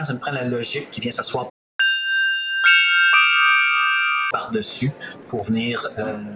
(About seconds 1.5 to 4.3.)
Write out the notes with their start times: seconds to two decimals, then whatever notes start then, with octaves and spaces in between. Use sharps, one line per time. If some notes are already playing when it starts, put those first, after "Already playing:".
1.79 G6 F7
2.64 F6 G6 C#7 E7 F7
3.13 D6 D#6 D7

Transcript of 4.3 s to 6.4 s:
par-dessus pour venir euh,